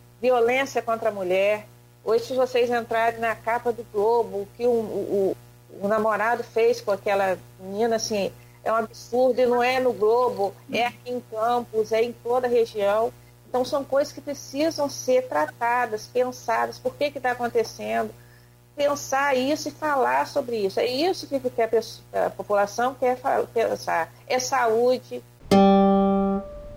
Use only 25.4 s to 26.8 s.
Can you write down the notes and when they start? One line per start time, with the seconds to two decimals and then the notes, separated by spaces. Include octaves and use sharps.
25.51 G3